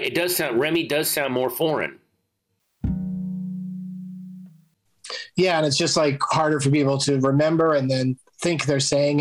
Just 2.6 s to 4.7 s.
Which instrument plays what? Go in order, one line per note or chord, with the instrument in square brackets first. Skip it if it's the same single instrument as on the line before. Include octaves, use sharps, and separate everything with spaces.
[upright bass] D#3 F#3